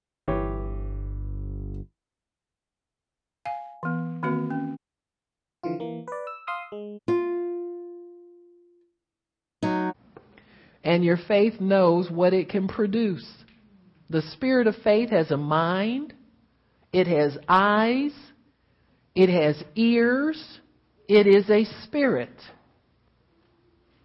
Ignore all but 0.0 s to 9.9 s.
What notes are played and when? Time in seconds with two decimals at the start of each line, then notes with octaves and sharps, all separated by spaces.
0.28 G1 E3 G4 C#5
3.45 F5 G#5
3.83 E3 B3
4.23 D#3 A#3 C4 F#4 B4
4.50 C#4
5.63 D3 E3 F3 F4
5.80 E3 A#3
6.08 B4 D5
6.27 E6
6.47 F5 C6 D#6 E6
6.72 G#3
7.08 F4
9.62 F#3 D#4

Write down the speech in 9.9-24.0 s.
And your faith knows what it can produce. The spirit of faith has a mind. It has eyes. It has ears. It is a spirit.